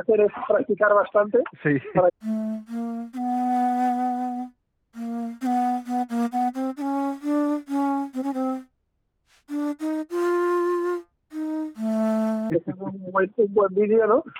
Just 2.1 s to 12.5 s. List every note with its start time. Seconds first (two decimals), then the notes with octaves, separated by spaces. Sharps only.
2.22 A3
2.68 A#3
3.13 C4
3.17 B3
4.95 A#3
5.42 C4
5.46 B3
5.86 B3
6.10 A#3
6.32 B3
6.54 C4
6.77 D4
6.82 C#4
7.22 D4
7.68 C#4
8.14 C4
8.23 C#4
8.34 C4
9.50 D4
9.80 D#4
10.10 F4
11.32 D#4
11.76 A3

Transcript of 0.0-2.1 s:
hacer es practicar bastante Sí. para